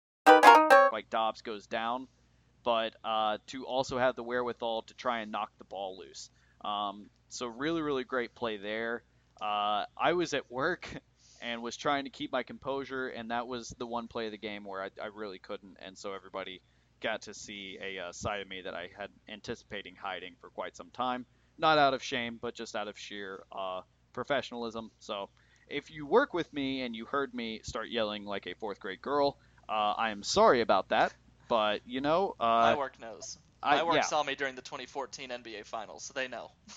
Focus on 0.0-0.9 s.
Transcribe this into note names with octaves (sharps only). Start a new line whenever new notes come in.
D#3 G4 B4
C#4 F4 F#4 A#4
D#4
C4 C#5